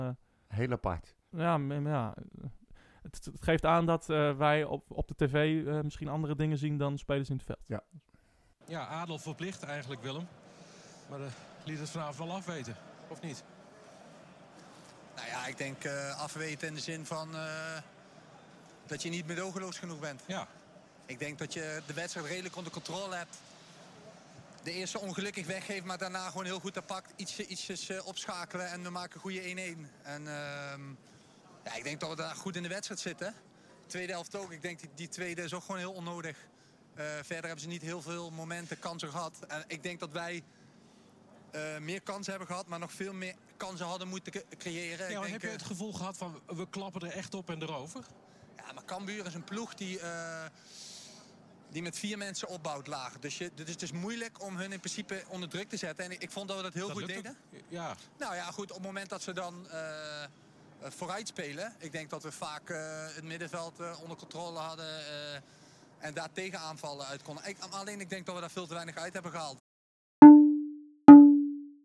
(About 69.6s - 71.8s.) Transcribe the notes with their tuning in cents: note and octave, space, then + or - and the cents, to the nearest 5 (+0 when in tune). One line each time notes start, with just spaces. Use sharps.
D4 +20
D4 -30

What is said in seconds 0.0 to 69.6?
eh, Heel apart. ja, ja het, het geeft aan dat eh, wij op, op de tv eh, misschien andere dingen zien dan spelers in het veld. Ja, Adel verplicht eigenlijk Willem. Maar uh, liet het vanavond wel afweten, of niet? Nou ja, ik denk uh, afweten in de zin van uh, dat je niet medogeloos genoeg bent. Ja. Ik denk dat je de wedstrijd redelijk onder controle hebt. De eerste ongelukkig weggeeft, maar daarna gewoon heel goed pakt. Ietsje, ietsjes eh, opschakelen en we maken goede 1-1. En ehm, ja, ik denk dat we daar goed in de wedstrijd zitten. Tweede helft ook. Ik denk die, die tweede is ook gewoon heel onnodig. Eh, verder hebben ze niet heel veel momenten, kansen gehad. En ik denk dat wij eh, meer kansen hebben gehad, maar nog veel meer kansen hadden moeten cre- creëren. Ja, ik denk, heb je het gevoel gehad van we klappen er echt op en erover? ja, maar Cambuur is een ploeg die, die met vier mensen opbouwt laag. Dus, je, dus het is moeilijk om hun in principe onder druk te zetten. En ik, ik vond dat we dat heel Dat goed deden. ook. Ja, Nou ja, goed, op het moment dat ze dan eh, eh, vooruit spelen... ik denk dat we vaak eh, het middenveld onder controle hadden... en daar tegenaanvallen uit konden. Ik, alleen ik denk dat we daar veel te weinig uit hebben gehaald.